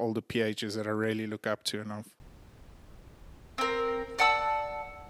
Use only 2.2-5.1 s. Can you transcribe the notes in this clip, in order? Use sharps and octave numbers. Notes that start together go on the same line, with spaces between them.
C4 A#4
D5 F#5 A5 E6